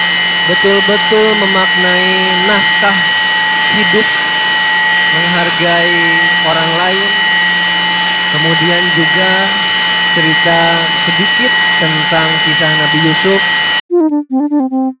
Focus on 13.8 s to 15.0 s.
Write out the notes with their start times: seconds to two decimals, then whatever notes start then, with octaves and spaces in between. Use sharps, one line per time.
13.91 F4
14.01 D#4
14.10 D4
14.30 C4
14.40 D4
14.50 D4
14.60 C4
14.70 C4